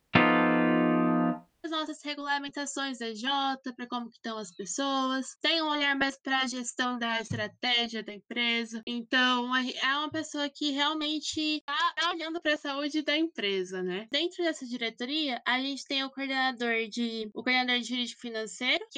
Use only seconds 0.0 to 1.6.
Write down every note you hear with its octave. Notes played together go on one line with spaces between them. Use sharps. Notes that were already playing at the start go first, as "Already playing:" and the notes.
F3 B3 D#4 F4 G4 A4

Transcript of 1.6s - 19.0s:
as nossas regulamentações da J, para como estão as pessoas, tem um olhar mais para a gestão da estratégia da empresa. Então, é uma pessoa que realmente está tá olhando para a saúde da empresa, né? Dentro dessa diretoria, a gente tem o coordenador de o coordenador de jurídico financeiro, que